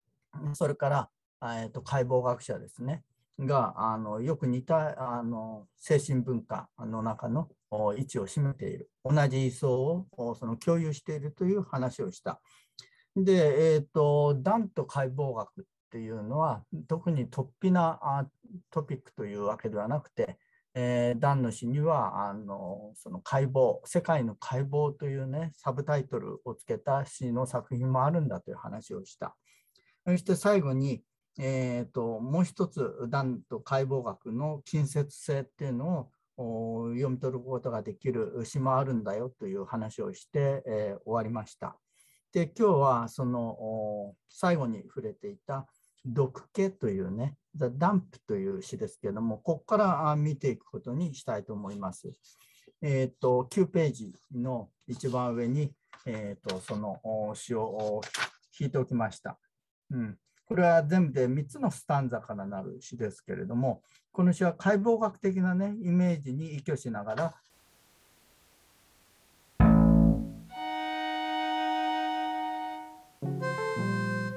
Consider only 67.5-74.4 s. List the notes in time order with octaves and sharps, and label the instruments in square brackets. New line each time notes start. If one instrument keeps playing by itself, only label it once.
[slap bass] A1
[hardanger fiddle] D#4 F#5
[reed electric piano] C#3 F3 F#4
[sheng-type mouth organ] C5
[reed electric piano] A4
A#2 F3 G3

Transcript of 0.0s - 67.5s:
それから、えーと解剖学者ですね、があのよく似たあの精神文化の中の位置を占めている、同じ位相をその共有しているという話をした。で、えっ、と、ダンと解剖学っていうのは、特に突飛なあトピックというわけではなくて、えーダンの詩には、あの、その解剖、世界の解剖というね、サブタイトルをつけた詩の作品もあるんだという話をした。そして最後に、えっ、と、もう一つ、ダンと解剖学の近接性っていうのを読み取ることができる詩もあるんだよという話をして、えー終わりました。で、今日はその最後に触れていた 毒気というね、The Dump という詩ですけれども、ここから見ていくことにしたいと思います。えっ、と、9ページの一番上に、えっ、と、その 詩を引いておきました。うん。これは全部で3つのスタンザからなる詩ですけれども、この詩は解剖学的なね、イメージに依拠しながら、